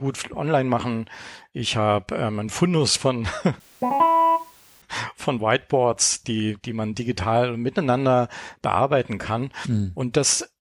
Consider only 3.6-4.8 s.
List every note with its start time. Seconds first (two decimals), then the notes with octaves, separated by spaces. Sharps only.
3.82 B3
3.91 C#4
4.00 E4